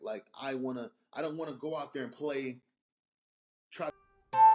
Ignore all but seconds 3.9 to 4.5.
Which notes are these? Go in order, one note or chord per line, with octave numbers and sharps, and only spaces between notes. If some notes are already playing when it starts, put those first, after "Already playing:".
Already playing: G4
A4 C5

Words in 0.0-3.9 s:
like I want to. I don't want to go out there and play, try